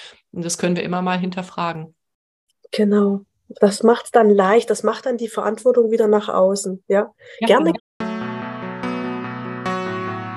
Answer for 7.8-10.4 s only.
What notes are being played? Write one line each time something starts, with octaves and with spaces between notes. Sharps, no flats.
F#3 A3
B2
B2
F#3
F#3 B3
B2
B2
F#3
F#3 F#4
A2
A2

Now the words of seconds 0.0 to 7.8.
Und das können wir immer mal hinterfragen. Genau. Das macht es dann leicht, das macht dann die Verantwortung wieder nach außen. Ja, ja gerne genau.